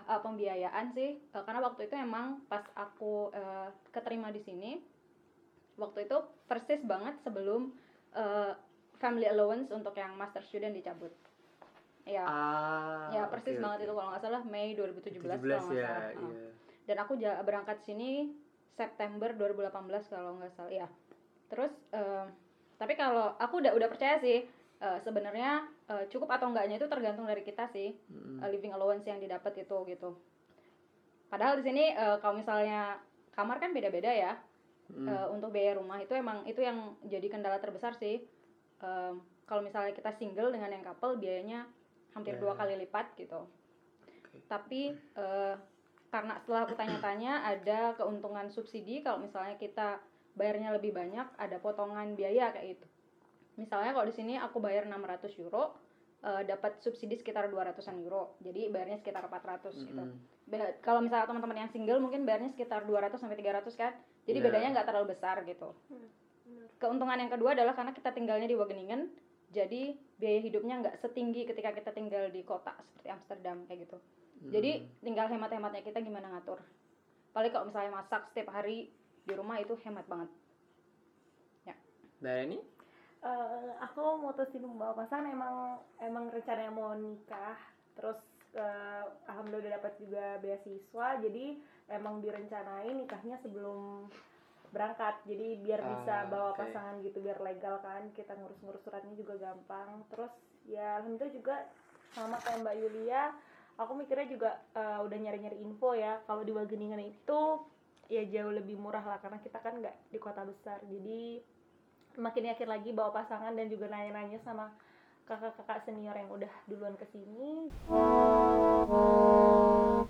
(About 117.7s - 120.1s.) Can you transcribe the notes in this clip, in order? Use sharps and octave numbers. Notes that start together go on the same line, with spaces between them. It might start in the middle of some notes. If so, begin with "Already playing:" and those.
A3 B3 E4
G#3 A#3